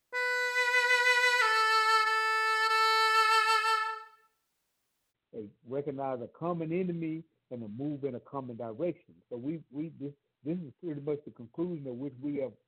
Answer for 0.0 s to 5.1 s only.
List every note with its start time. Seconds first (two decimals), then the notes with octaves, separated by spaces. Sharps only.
0.14 B4
1.42 A4
2.05 A4
2.69 A4